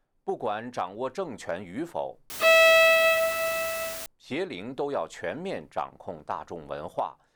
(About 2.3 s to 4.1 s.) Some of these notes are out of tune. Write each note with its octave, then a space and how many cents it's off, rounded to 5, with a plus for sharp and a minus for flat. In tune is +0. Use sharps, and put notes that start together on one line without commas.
E5 -20
E5 -10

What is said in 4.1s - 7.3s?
邪灵都要全面掌控大众文化，